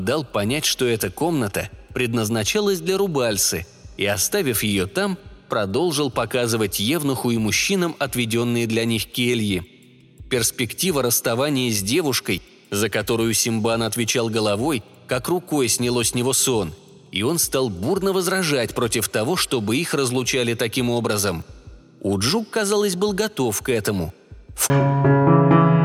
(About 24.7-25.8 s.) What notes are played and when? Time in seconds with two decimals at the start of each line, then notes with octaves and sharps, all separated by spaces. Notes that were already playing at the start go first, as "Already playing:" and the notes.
Already playing: C#3
24.80 C#3
25.04 C#3
25.27 E3
25.51 E3